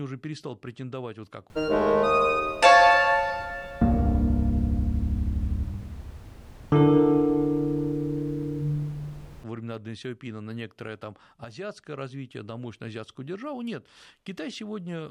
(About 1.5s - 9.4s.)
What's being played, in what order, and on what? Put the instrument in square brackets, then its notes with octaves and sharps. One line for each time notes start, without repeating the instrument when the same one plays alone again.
[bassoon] D#3 [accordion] F6
[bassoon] D#2 [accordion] G#3 A3
[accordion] D#6
[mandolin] C#5 F5 A5
[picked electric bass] D#1 C2 G2 A#3
[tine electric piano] D3 E4 A#4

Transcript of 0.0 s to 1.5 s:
уже перестал претендовать, вот как